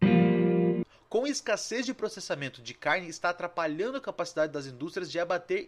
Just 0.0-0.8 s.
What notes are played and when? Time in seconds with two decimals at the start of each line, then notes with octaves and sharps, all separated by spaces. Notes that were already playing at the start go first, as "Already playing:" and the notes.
0.02 F3 G3 G#3 A#3 F4